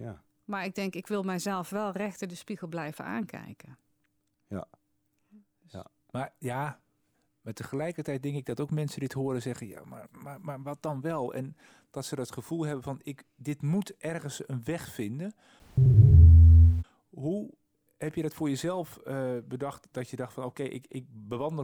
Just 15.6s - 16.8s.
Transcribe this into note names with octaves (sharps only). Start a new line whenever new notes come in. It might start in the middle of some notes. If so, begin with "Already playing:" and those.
C3
B2
G#2
C#3
E2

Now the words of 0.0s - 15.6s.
ja. Maar ik denk, ik wil mijzelf wel recht in de spiegel blijven aankijken. Ja. ja. Maar ja, maar tegelijkertijd denk ik dat ook mensen dit horen zeggen, ja, maar, maar, maar wat dan wel? En dat ze dat gevoel hebben van, ik, dit moet ergens een weg vinden.